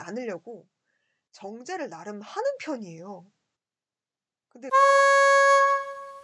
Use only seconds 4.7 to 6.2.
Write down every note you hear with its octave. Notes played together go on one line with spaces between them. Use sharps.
C#5